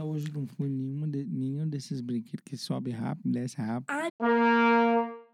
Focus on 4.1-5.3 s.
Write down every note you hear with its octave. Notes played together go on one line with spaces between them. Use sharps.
A#3